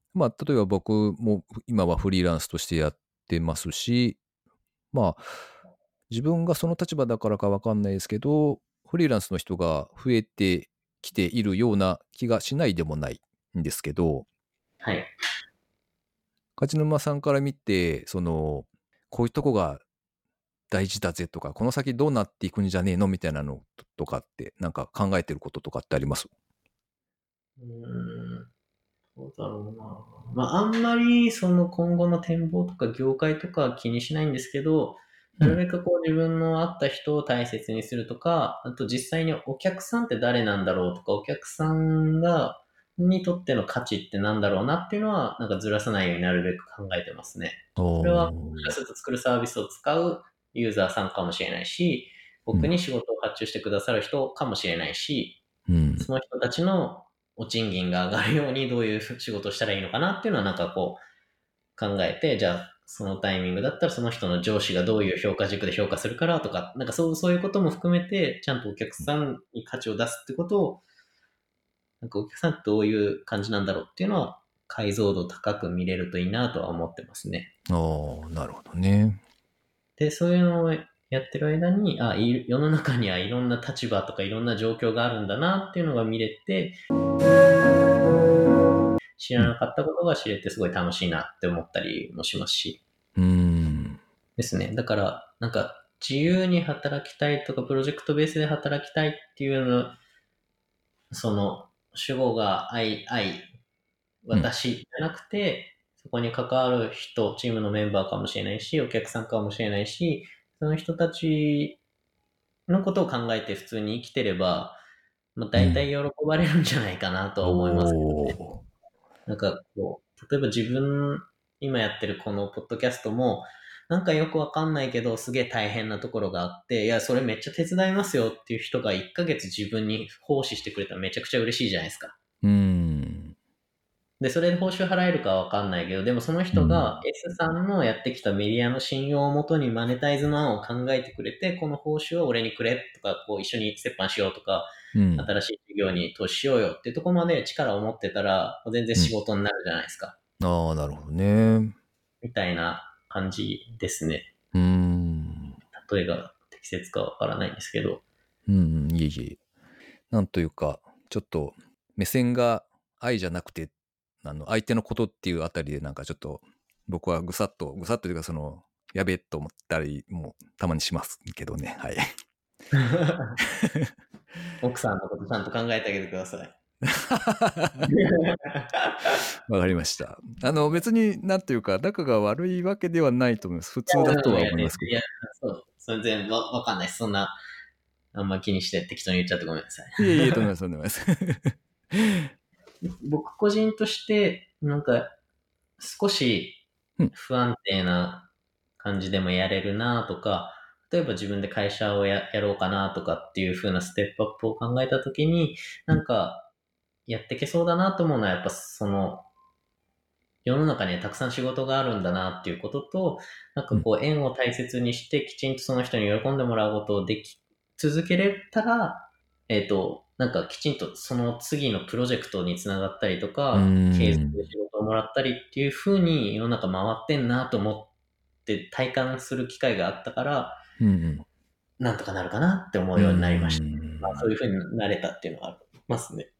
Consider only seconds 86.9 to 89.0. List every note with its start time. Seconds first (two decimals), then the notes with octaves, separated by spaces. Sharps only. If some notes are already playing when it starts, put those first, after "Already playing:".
Already playing: E3 A#3 C#4
87.21 E3 C#5
87.62 A#3 C#4
88.04 E3 B4
88.45 A#3 C#4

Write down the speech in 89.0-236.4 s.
知らなかったことが知れてすごい楽しいなって思ったりもしますし。うん。ですね。だから、なんか、自由に働きたいとか、プロジェクトベースで働きたいっていうの、その、主語が愛、愛、私じゃなくて、そこに関わる人、チームのメンバーかもしれないし、お客さんかもしれないし、その人たちのことを考えて普通に生きてれば、まあ、大体喜ばれるんじゃないかなとは思いますけどね。おーなんかこう、例えば自分、今やってるこのポッドキャストも、なんかよくわかんないけど、すげえ大変なところがあって、いや、それめっちゃ手伝いますよっていう人が1ヶ月自分に奉仕してくれたらめちゃくちゃ嬉しいじゃないですか。うん。で、それで報酬払えるかはわかんないけど、でもその人が S さんのやってきたメディアの信用をもとにマネタイズの案を考えてくれて、この報酬を俺にくれとか、こう一緒に折半しようとか、うん。新しい事業に投資しようよっていうところまで力を持ってたら、全然仕事になるじゃないですか。ああ、なるほどね。みたいな感じですね。うーん。例えが適切かわからないんですけど。うん、いえいえ。なんというか、ちょっと、目線が愛じゃなくて、あの、相手のことっていうあたりでなんかちょっと、僕はぐさっと、ぐさっというかその、やべえと思ったりもたまにしますけどね。はい。奥さんのことちゃんと考えてあげてください。わかりました。あの、別になんというか、仲が悪いわけではないと思います。普通だとは思いますけいや、そう。全然わわかんないです。そんな、あんま気にして適当に言っちゃってごめんなさい。ど。いえいえ、と思います、と思います。僕個人として、なんか、少しうん不安定な感じでもやれるなとか、例えば自分で会社をややろうかなとかっていう風なステップアップを考えたときに、なんか、やっていけそうだなと思うのは、やっぱその、世の中にはたくさん仕事があるんだなっていうことと、なんかこう縁を大切にしてきちんとその人に喜んでもらうことをでき続けれたら、えっ、と、なんかきちんとその次のプロジェクトにつながったりとかうん、継続で仕事をもらったりっていう風に世の中回ってんなと思って体感する機会があったから、うんうん。なんとかなるかなって思うようになりました。うんまあそういう風になれたっていうのはありますね。